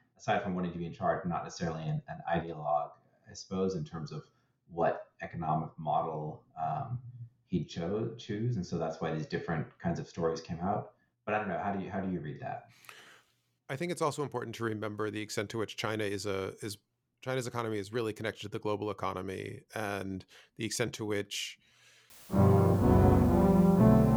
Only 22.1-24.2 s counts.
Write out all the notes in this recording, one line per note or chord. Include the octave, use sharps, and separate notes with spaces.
G2 B2 D#3 F3 G3
F#1 C#2 B2 F#3 A3 B3
F3 G3
B1 D3 A3 C4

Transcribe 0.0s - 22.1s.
aside from wanting to be in charge, not necessarily an, an ideologue, I suppose, in terms of what economic model um, he chose choose, and so that's why these different kinds of stories came out. But I don't know how do you how do you read that? I think it's also important to remember the extent to which China is a is China's economy is really connected to the global economy, and the extent to which